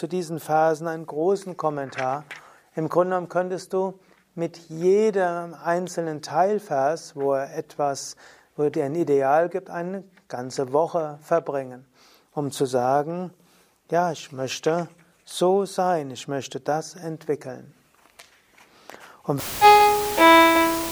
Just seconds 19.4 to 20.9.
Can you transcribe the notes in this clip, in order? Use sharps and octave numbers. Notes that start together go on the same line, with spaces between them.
G#4
E4